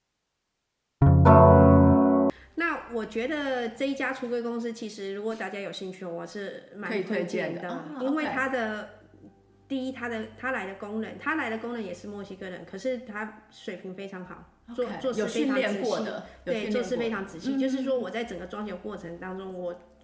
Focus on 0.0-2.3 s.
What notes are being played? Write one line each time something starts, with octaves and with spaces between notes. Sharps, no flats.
F2 C#3
F#2 A3 B4